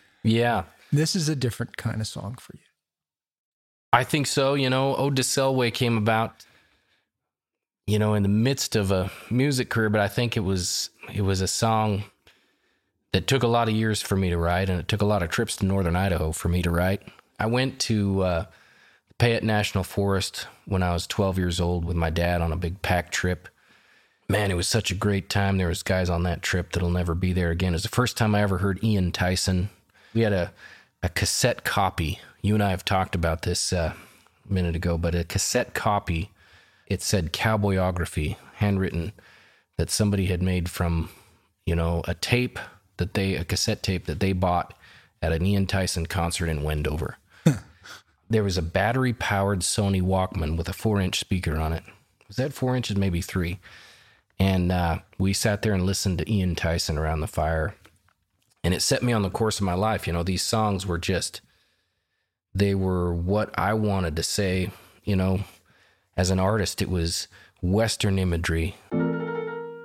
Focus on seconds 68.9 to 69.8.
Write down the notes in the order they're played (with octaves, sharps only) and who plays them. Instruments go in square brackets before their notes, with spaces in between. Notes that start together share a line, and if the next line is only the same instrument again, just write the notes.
[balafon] E3 A3 C4 F4 [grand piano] A4
[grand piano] A#4
A4
A#4
A4
A#4
A4
A#4